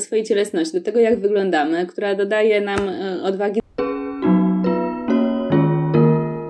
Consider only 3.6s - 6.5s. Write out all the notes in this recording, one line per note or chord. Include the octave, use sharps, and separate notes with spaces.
C#4 G#4 B4
F#3 B3 D#4 F#4
B3 F4 B4
A#3 C#4 F#4 C#5
D#3 G#3 C#4 F4 G#4
D#3 A#3 F4 A#4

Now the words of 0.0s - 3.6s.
swojej cielesności, do tego, jak wyglądamy, która dodaje nam e, odwagi